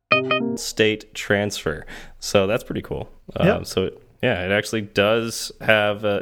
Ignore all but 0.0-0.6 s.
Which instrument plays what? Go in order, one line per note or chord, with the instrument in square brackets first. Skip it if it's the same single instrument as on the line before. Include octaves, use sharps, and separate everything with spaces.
[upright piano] C3 [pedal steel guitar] D#5
[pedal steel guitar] D#5
[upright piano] A#3